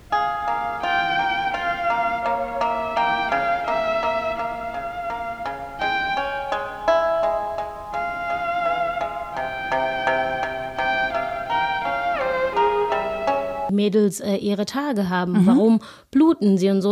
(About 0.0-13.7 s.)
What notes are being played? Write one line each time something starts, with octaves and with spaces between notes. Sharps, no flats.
G#4 F5
A#3 F5
F4 G5
A#3
F4 F5
A#3
A#3 C#5
A#3 E5
A#3 G5
C#3 F5
A#3 E5
A#3
A#3 F5
C#3
A#3
C#3
G#3 G5
C#4
G#3
E4
G#3
G#3
G#3 F5
G#3
E3
G#3
C3 G5
C3
C3
C3
C3 G5
C3 F5
A#4 G5
C#4 F5
G3 C5
G#4 A#4
G3 E5
C#4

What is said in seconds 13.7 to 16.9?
Mädels äh, ihre Tage haben? Mhm. Warum bluten sie und so?